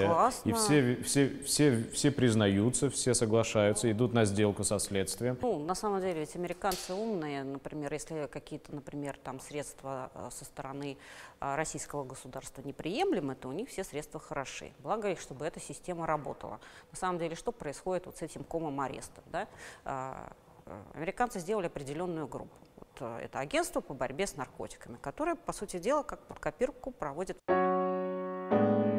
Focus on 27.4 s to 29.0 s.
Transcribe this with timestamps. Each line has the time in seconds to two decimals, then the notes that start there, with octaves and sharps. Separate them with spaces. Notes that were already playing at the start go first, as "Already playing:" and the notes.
27.48 F#3 C#4 F#4 C#5
28.51 A2 G#3 B3 D4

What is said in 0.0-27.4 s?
Согласна. И все, все, все, все признаются, все соглашаются, идут на сделку со следствием. Ну, на самом деле, ведь американцы умные, например, если какие-то, например, там средства э, со стороны э, российского государства неприемлемы, то у них все средства хороши. Благо их, чтобы эта система работала. На самом деле, что происходит вот с этим комом арестов? Да? Американцы сделали определенную группу. Э, это агентство по борьбе с наркотиками, которое, по сути дела, как под копирку проводит